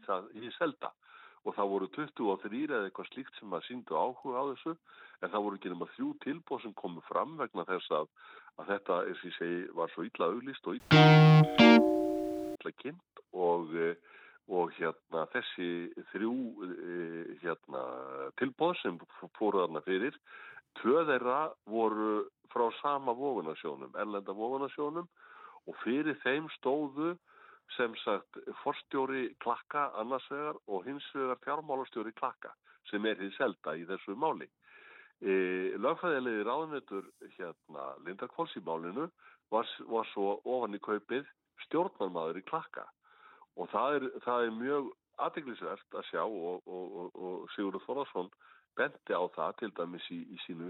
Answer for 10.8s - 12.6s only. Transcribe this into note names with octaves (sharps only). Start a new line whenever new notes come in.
D#3 D4 F4 A#4 D#5 F#5
A#3 D#4 F#4 D5 F5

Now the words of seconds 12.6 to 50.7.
illa kynnt. Og, e, og hérna þessi þrjú e, hérna, tilbóð sem fóru þarna fyrir, tvö þeirra voru frá sama vóðunarsjónum, erlenda vóðunarsjónum og fyrir þeim stóðu sem sagt forstjóri klakka annarsvegar og hins vegar fjármálastjóri klakka sem er því selta í þessu máli. E, Lögfræðilegi ráðnötur hérna Linda Kvols í málinu var, var svo ofan í kaupið stjórnarmadur í klakka og það er, það er mjög aðeglisvert að sjá og, og, og, og Sigurður Þorðarsson bendi á það til dæmis í, í sínu